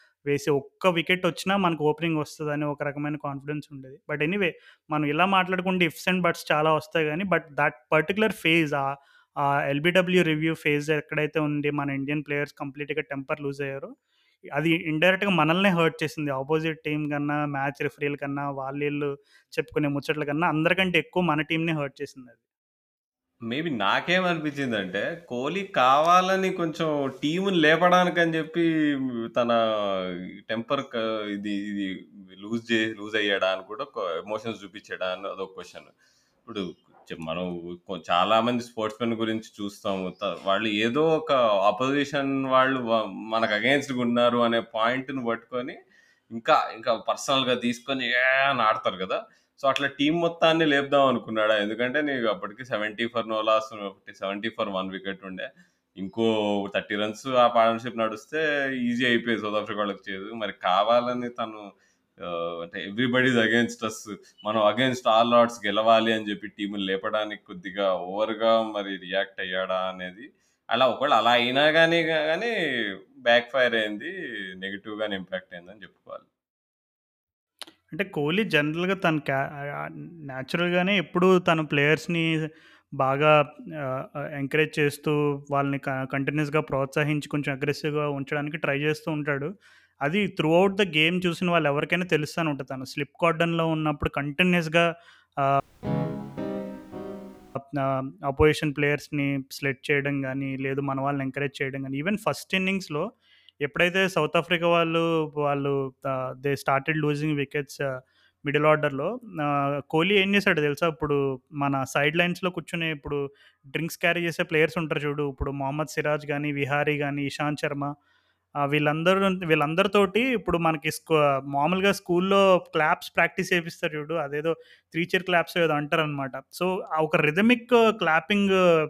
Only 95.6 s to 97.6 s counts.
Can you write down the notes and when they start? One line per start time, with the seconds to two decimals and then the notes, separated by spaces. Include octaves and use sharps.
95.83 C#3 E3 G#3 B3
96.37 G3 C4 D#4
96.92 G3 C4 D#4 F#4